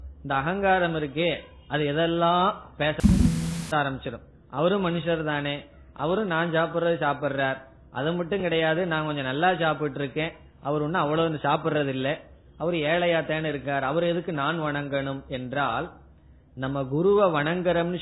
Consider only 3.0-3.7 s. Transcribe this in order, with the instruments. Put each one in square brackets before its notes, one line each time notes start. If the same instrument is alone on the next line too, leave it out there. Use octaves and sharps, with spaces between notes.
[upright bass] G#3
F#3
C#4
B3
E3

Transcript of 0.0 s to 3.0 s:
இந்த அகங்காரம் இருக்கே அது எதெல்லாம் பேச